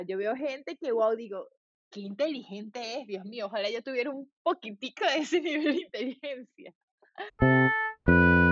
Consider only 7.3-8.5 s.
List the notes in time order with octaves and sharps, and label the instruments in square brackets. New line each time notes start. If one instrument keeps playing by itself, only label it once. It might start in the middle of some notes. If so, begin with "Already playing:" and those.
[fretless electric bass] C3 [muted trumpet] A4
[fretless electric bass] F2 [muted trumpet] B4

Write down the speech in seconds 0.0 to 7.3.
yo veo gente que, wow, digo, qué inteligente es, Dios mío, ojalá yo tuviera un poquitico de ese nivel de inteligencia.